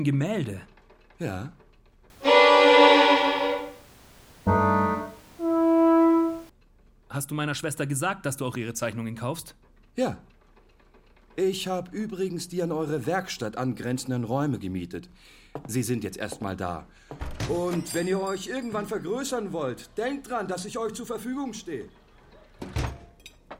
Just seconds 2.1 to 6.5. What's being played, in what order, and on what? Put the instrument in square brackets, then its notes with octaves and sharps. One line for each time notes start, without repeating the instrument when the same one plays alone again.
[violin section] C#4 D4 G4 A#4 B4
[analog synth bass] G2 [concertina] A3 D4 D#4
[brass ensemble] E4